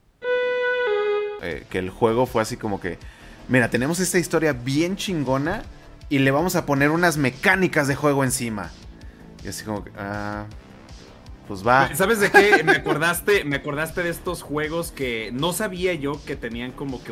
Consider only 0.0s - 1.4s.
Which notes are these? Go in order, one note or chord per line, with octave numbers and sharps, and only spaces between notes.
B4
G#4